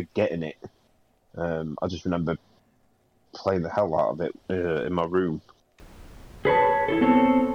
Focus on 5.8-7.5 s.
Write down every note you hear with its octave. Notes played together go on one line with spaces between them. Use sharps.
G#4 B4 C#5 A5
E4 F4 A4
B3 C4 A4 C#5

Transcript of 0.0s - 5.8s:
getting it. Um, I just remember playing the hell out of it uh, in my room.